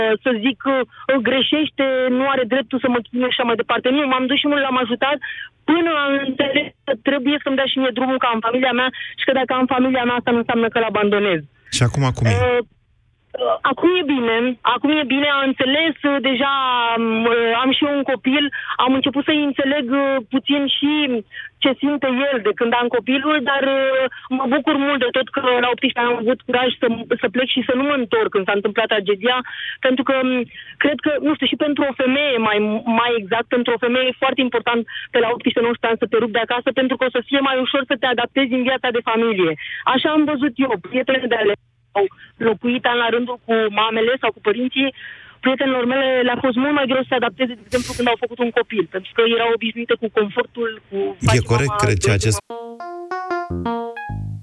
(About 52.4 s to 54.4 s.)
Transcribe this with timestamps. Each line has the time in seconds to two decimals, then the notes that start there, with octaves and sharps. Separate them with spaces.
52.50 A#3
52.80 F4
53.11 F#4
53.31 F4
53.50 F2
53.66 A#3
53.97 G#5
54.09 G#1